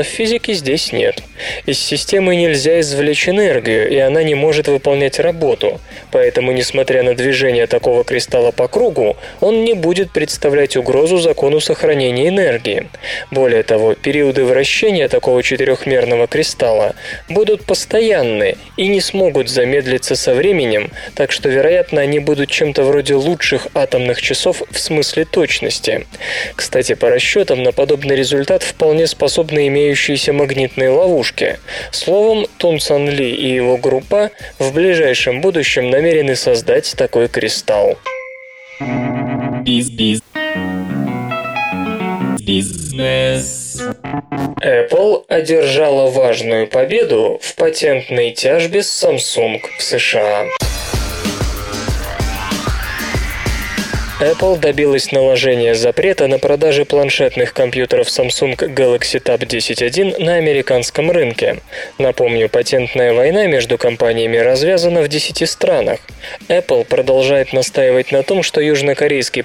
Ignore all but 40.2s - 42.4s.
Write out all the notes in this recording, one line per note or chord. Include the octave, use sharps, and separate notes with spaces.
D#4
F#2
C#2
B2
E5
E5
G#5
F#2
A3
F#3
C2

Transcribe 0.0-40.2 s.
физики здесь нет. Из системы нельзя извлечь энергию, и она не может выполнять работу. Поэтому, несмотря на движение такого кристалла по кругу, он не будет представлять угрозу закону сохранения энергии. Более того, периоды вращения такого четырехмерного кристалла будут постоянны и не смогут замедлиться со временем, так что, вероятно, они будут чем-то вроде лучших атомных часов в смысле точности. Кстати, по расчетам на подобный результат вполне способны имеющиеся магнитные ловушки. Словом, Тунсан Ли и его группа в ближайшем будущем намерены создать такой кристалл.